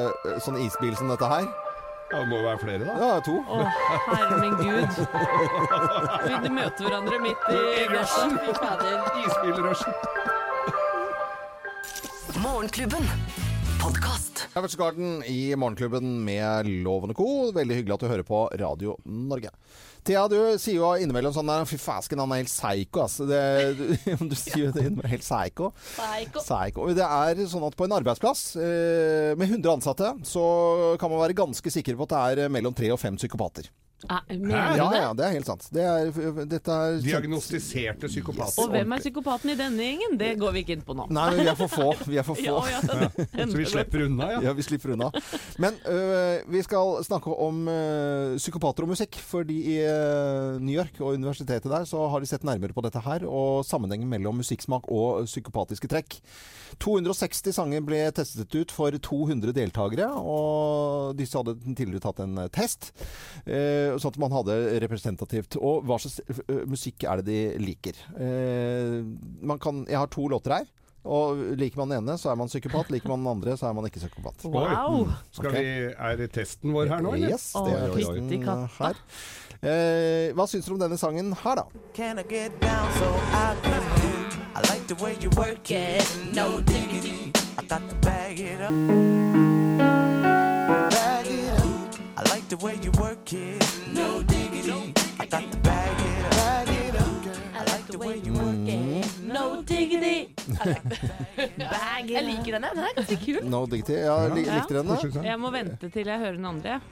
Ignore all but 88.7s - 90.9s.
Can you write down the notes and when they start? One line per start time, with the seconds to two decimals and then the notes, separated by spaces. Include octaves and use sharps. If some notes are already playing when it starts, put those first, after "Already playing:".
Already playing: D#3
88.89 G#3
89.34 D#3
89.79 C#4
90.24 F#4
90.68 E3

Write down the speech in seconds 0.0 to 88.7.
sånn isbil som dette her? Ja, det må være flere, da. Ja, to. Å, herre min gud. Vi de møte hverandre midt i rushen. Isbilrushen. Morgenklubben. podkast. Everts Garden i Morgenklubben med Lovende Co. Veldig hyggelig at du hører på Radio Norge. Thea, du sier jo innimellom sånn der Fy fasken, han er helt psycho, ass. Det, du, du sier jo det innimellom. Helt psycho. Psycho. Psycho. Det er sånn at på en arbeidsplass eh, med 100 ansatte, så kan man være ganske sikker på at det er mellom tre og fem psykopater. Eh, Mener Ja, du det? ja, det er helt sant. Det er, dette er Diagnostiserte psykopater. Og hvem er psykopaten i denne gjengen? Det går vi ikke inn på nå. Nei, vi er for få. Vi er for få. Ja, ja, Så vi slipper unna, ja. Ja, vi slipper unna. Men øh, vi skal snakke om øh, psykopater og musikk. Fordi i øh, New York og universitetet der så har de sett nærmere på dette her, og sammenhengen mellom musikksmak og psykopatiske trekk. 260 sanger ble testet ut for 200 deltakere, og disse hadde tidligere tatt en øh, test. øh, sånn at man hadde representativt. Og hva slags øh, musikk er det de liker? Eh, man kan, jeg har to låter her. Og liker man den ene, så er man psykopat. Liker man den andre, så er man ikke psykopat. Wow. Skal vi, Er det testen vår her nå, eller? Yes, det er testen her. Eh, hva syns dere om denne sangen her, da? Can I get down so I can? I like the way you work it, no diggity. I got to bag it up.